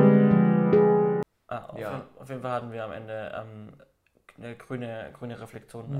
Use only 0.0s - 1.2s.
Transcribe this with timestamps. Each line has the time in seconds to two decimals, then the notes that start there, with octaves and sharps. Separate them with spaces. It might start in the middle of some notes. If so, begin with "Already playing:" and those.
Already playing: D3 G3 G#3 B3 C4
0.31 F3
0.73 G#4